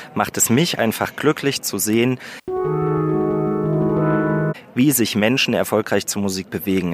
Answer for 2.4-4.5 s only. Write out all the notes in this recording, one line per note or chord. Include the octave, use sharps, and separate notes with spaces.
F#4
G#4
D#3 A4
D#3
G#4
D#3
F#4
G#3
G#4
D#3 A4
G#3
D#3 E4
F#4
G#3 G#4
A4
D#3 B4
G#3
G#3